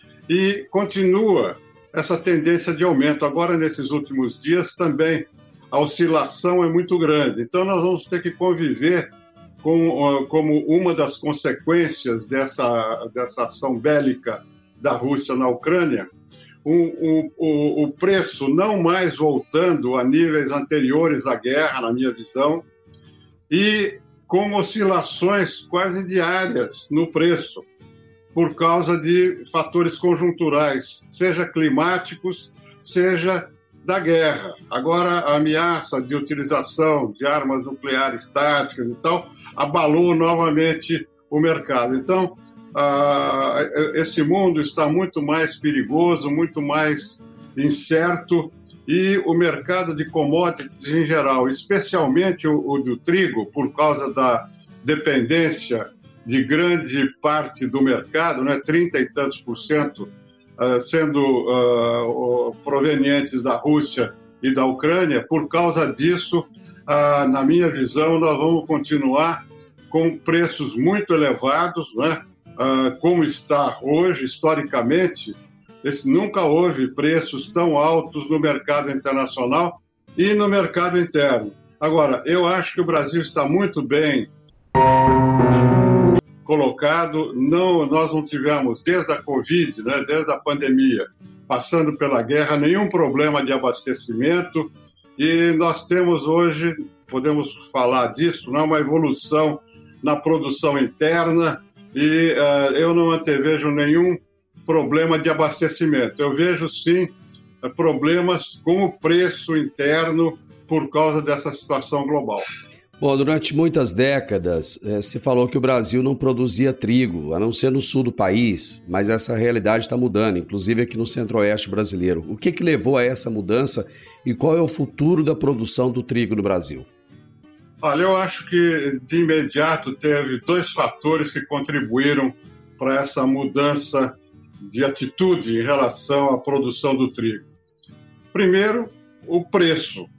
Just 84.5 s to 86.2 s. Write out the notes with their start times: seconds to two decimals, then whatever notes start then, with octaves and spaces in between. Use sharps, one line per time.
84.75 C3 A#5
85.07 C3
85.39 B2
85.71 F#3
86.03 F3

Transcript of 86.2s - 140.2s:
colocado. Não, nós não tivemos desde a Covid, né, desde a pandemia, passando pela guerra, nenhum problema de abastecimento. E nós temos hoje, podemos falar disso, né, uma evolução na produção interna e uh, eu não antevejo nenhum problema de abastecimento. Eu vejo sim problemas com o preço interno por causa dessa situação global. Bom, durante muitas décadas eh, se falou que o Brasil não produzia trigo, a não ser no sul do país, mas essa realidade está mudando, inclusive aqui no centro-oeste brasileiro. O que, que levou a essa mudança e qual é o futuro da produção do trigo no Brasil? Olha, eu acho que de imediato teve dois fatores que contribuíram para essa mudança de atitude em relação à produção do trigo. Primeiro, o preço.